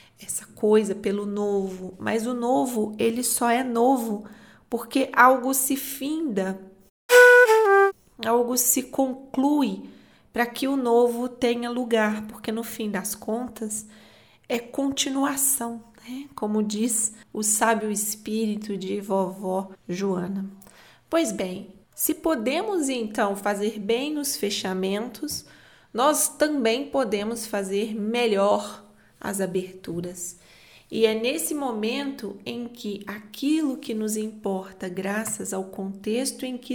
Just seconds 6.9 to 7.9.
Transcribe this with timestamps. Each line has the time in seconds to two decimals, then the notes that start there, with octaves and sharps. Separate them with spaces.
7.11 B4
7.47 A4
7.65 G4